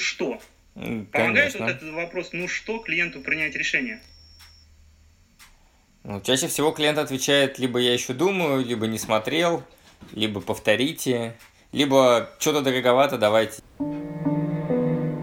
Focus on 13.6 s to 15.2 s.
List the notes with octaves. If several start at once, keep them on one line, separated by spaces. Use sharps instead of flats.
D#3 F3 D4
D4
B3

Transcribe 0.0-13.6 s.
что. Конечно. Помогает вот этот вопрос, ну что, клиенту принять решение? Ну, чаще всего клиент отвечает, либо я еще думаю, либо не смотрел, либо повторите, либо что-то дороговато, давайте